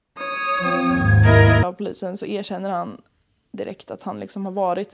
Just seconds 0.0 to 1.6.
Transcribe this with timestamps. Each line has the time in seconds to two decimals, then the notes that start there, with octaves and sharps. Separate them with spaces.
0.18 C#5 D#6
0.59 F3 C4
0.93 D#2 G#2 G#6
1.26 A#3 E4 A#4 D#5 G#6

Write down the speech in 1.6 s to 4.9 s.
av polisen så erkänner han direkt att han liksom har varit